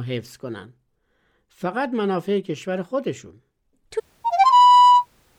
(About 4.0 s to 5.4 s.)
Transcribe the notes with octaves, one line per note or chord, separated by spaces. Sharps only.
A#5
F5
G5
C6
B5